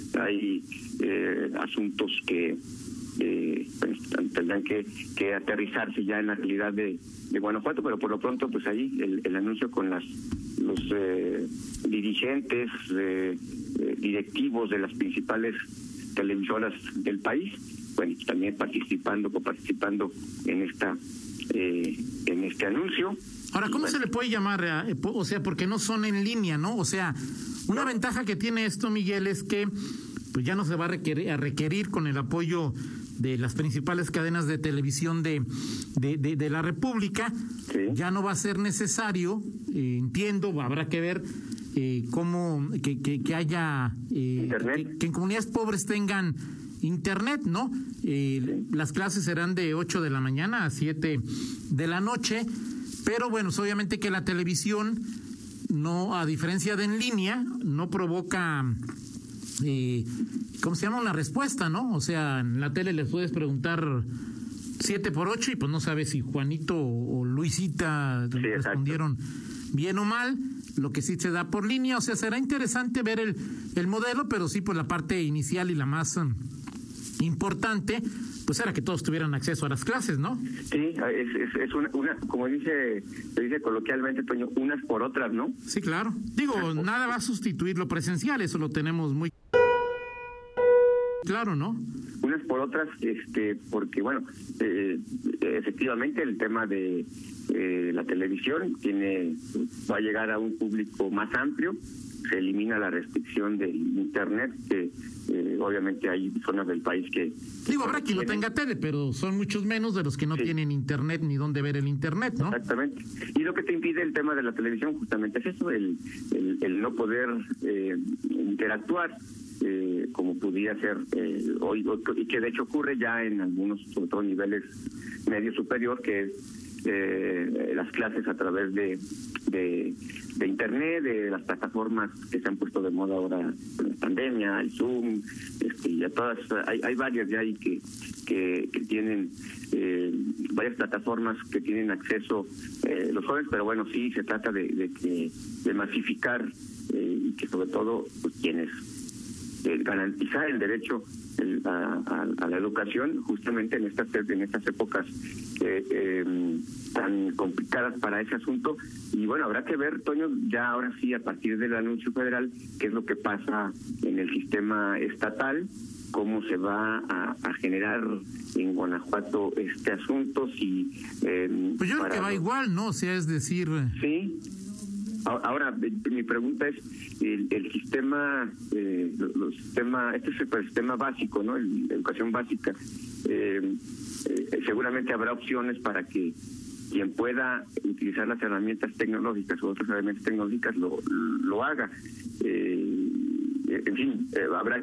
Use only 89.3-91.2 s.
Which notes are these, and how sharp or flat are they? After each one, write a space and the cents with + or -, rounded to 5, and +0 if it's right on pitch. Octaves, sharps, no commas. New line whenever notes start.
B4 -35
B4 -20